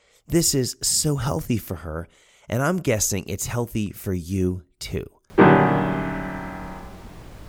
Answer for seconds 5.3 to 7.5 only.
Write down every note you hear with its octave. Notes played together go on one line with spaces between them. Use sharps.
F#2 A#2 D3 D#3 G3